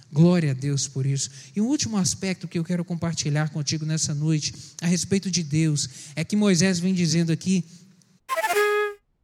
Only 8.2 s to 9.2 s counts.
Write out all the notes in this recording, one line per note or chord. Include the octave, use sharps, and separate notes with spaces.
C6
E5
A5
F5
G#4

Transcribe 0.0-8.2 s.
Glória a Deus por isso. E um último aspecto que eu quero compartilhar contigo nessa noite, a respeito de Deus, é que Moisés vem dizendo aqui